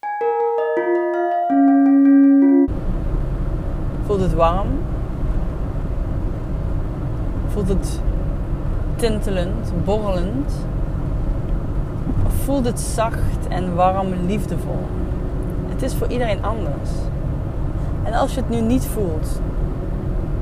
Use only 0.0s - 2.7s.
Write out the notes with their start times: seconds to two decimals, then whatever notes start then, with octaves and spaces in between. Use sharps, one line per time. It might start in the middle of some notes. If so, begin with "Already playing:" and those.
0.03 G#5
0.21 A#4
0.40 A#4
0.58 D#5
0.77 F4
0.95 D#5
1.14 F5
1.31 F5
1.50 C#4
1.68 C#4
1.86 C#4
2.05 C#4
2.24 C#4
2.42 F4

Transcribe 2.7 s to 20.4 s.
Voelt het warm? Voelt het tintelend, borrelend? Of voelt het zacht en warm, liefdevol? Het is voor iedereen anders. En als je het nu niet voelt,